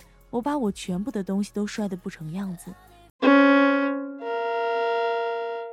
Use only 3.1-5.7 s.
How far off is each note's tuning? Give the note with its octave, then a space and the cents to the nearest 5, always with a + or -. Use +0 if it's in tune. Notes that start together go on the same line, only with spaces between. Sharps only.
C#4 +10 C5 +0
A#4 +0 F5 -35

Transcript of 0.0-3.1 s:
我把我全部的东西都摔得不成样子。